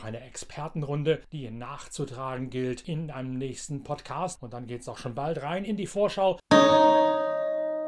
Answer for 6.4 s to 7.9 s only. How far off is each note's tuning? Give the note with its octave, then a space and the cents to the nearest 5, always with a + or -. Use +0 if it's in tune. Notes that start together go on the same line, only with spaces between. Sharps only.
D#4 +0 C#5 +0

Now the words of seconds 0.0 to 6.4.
eine Expertenrunde, die nachzutragen gilt in einem nächsten Podcast. Und dann geht es auch schon bald rein in die Vorschau